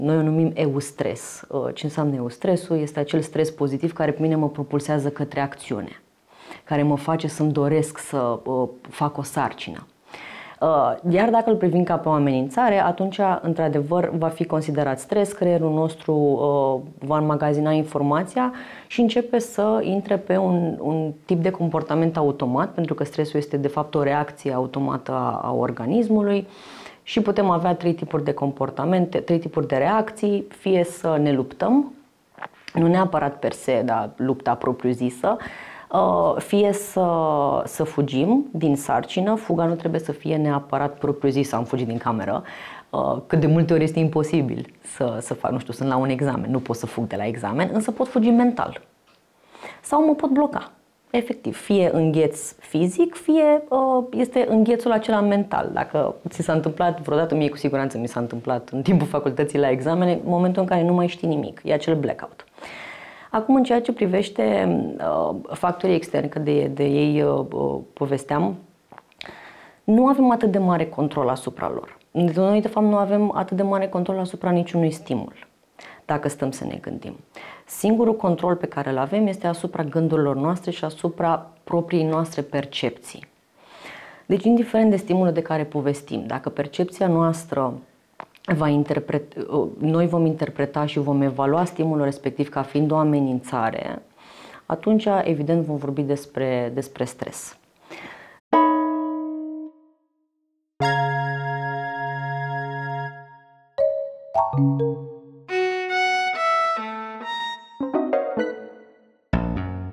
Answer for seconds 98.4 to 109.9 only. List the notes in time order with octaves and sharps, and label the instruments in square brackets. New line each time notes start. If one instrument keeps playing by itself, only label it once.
[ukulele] D#4 C#5 E5 B5
[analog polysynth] C#3 F5 A#5 G#6
[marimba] C#5 D#5
E5 G5 A5 A#5 C#6
C#3 C#4
A#4
[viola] F#4
F#5
E5
A3
A#5
[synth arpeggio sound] C4 C#4
C4 D4 D#4 F#4 D#5 E5
A#4 C5 C#5 D#5 F5 F#5
A3 D#4 B4 F#6 B6
[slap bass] A#1
F#2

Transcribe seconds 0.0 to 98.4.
Noi o numim eustres. Uh, ce înseamnă eustresul? Este acel stres pozitiv care pe mine mă propulsează către acțiune, care mă face să-mi doresc să uh, fac o sarcină. Uh, iar dacă îl privim ca pe o amenințare, atunci, într-adevăr, va fi considerat stres, creierul nostru uh, va înmagazina informația și începe să intre pe un, un tip de comportament automat, pentru că stresul este, de fapt, o reacție automată a, a organismului și putem avea trei tipuri de comportamente, trei tipuri de reacții, fie să ne luptăm, nu neapărat per se, dar lupta propriu-zisă, Uh, fie să, să fugim din sarcină, fuga nu trebuie să fie neapărat propriu-zis, am fugit din cameră, uh, cât de multe ori este imposibil să, să fac, nu știu, sunt la un examen, nu pot să fug de la examen, însă pot fugi mental. Sau mă pot bloca, efectiv, fie îngheț fizic, fie uh, este înghețul acela mental. Dacă ți s-a întâmplat vreodată, mie cu siguranță mi s-a întâmplat în timpul facultății la examene, momentul în care nu mai știi nimic, e acel blackout. Acum, în ceea ce privește uh, factorii externi, că de, de ei uh, uh, povesteam, nu avem atât de mare control asupra lor. Noi, de fapt, nu avem atât de mare control asupra niciunui stimul, dacă stăm să ne gândim. Singurul control pe care îl avem este asupra gândurilor noastre și asupra propriei noastre percepții. Deci, indiferent de stimulul de care povestim, dacă percepția noastră va interpret, uh, noi vom interpreta și vom evalua stimulul respectiv ca fiind o amenințare, atunci evident vom vorbi despre, despre stres.